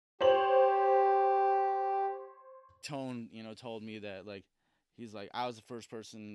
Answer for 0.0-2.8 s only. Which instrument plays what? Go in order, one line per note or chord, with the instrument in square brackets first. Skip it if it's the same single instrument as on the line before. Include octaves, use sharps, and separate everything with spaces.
[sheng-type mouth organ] G4 [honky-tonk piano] C5 C#5 F#7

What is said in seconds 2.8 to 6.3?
Tone, you know, told me that like he's like I was the first person